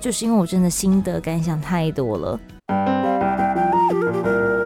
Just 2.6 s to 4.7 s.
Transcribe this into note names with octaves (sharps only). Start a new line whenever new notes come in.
G2 G5
C4
G3 F5
C2 G5
C2 G5
F3 G5
F3 A#5
F3 G4
A#4
A#2
G4
C2 A#4
A#2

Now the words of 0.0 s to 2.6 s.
就是因为我真的心得感想太多了，